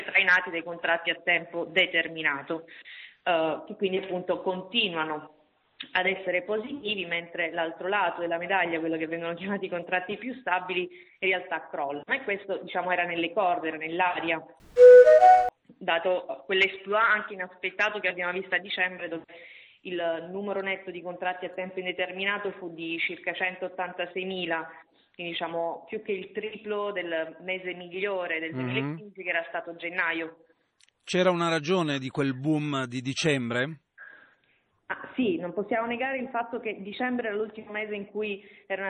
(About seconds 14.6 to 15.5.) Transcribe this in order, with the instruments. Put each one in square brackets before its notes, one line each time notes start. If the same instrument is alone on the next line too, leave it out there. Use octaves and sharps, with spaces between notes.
[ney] B4
D#5
F#5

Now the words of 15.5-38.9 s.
dato quell'esploit anche inaspettato che abbiamo visto a dicembre dove il numero netto di contratti a tempo indeterminato fu di circa 186.000, quindi diciamo più che il triplo del mese migliore del 2015 mm-hmm. che era stato gennaio. C'era una ragione di quel boom di dicembre? Ah, sì, non possiamo negare il fatto che dicembre era l'ultimo mese in cui erano